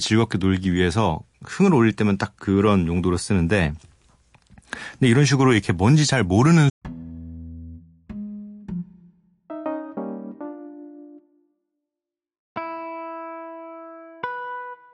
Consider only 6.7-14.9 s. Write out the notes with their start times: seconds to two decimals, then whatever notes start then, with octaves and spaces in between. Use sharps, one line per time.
6.85 E2
8.09 G#3
8.68 F3
9.50 D#4 E5
9.66 C#4 D#4 D#5
9.97 G3 A#3 C#4 D#4
10.41 D4 F4
12.57 E4
14.24 B4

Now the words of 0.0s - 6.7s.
즐겁게 놀기 위해서 흥을 올릴 때면 딱 그런 용도로 쓰는데 근데 이런 식으로 이렇게 뭔지 잘 모르는